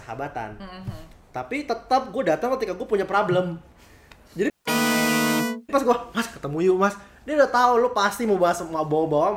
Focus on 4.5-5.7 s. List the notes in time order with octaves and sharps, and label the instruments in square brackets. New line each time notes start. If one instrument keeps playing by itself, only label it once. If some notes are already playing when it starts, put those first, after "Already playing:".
[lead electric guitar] D#3 D#5 [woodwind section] A3 A#3 [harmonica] B4